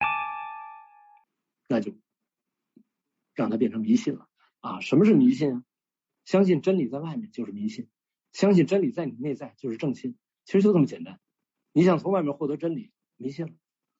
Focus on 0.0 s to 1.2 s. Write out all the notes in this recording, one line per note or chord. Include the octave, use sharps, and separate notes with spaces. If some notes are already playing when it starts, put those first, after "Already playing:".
G#5 A5 D6